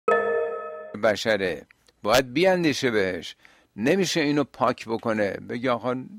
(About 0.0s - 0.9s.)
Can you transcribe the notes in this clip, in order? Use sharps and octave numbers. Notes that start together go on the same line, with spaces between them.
A#4 D#5